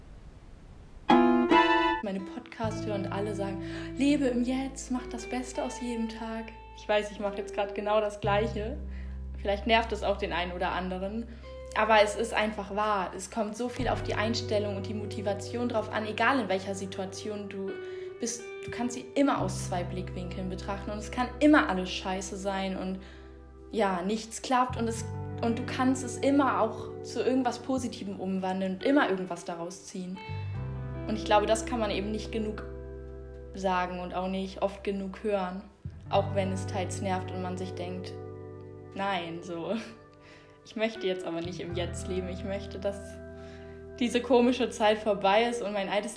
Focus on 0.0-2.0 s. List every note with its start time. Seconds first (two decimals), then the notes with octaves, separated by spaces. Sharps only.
1.10 B3 E4 F4 G#5
1.51 E4 F4 B4 A5 B5